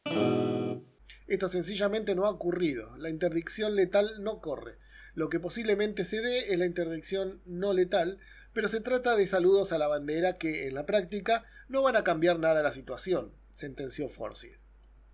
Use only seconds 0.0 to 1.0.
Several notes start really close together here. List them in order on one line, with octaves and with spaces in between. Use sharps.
D4 E3 G#2 B2